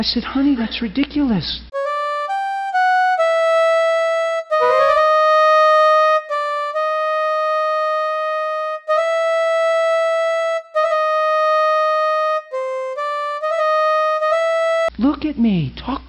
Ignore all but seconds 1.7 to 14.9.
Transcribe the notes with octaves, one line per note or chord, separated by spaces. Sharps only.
C#5
D5
G5
F#5
E5
D#5
B4
C5
C#5
D5
D#5
D5
D#5
D#5
E5
D#5
E5
D#5
C5
D5
D#5
E5
D#5
D#5
E5